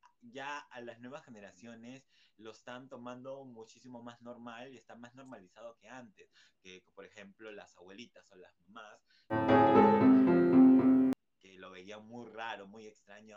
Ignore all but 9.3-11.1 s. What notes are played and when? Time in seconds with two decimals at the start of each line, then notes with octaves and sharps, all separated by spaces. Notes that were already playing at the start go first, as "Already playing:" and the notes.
Already playing: A2
9.48 A2 G#4
9.67 G#4
9.75 G#3 A4
10.01 C3
10.27 F3
10.53 C3
10.79 C3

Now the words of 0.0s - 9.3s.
ya a las nuevas generaciones lo están tomando muchísimo más normal y está más normalizado que antes, que por ejemplo las abuelitas o las mamás